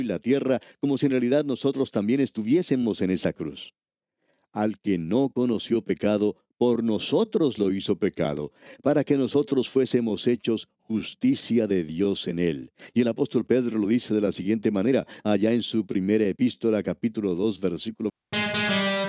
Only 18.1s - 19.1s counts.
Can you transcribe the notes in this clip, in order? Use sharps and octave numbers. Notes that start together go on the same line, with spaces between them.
G#3
G#3
G3